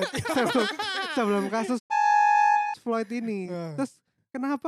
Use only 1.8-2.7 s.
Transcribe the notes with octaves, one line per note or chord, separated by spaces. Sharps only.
G#5 A5